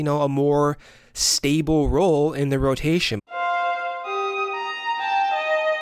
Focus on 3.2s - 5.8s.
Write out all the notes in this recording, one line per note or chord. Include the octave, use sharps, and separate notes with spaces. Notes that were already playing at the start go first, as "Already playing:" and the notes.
C5 F5
G4 D#6
A#5
G5 A5
D#5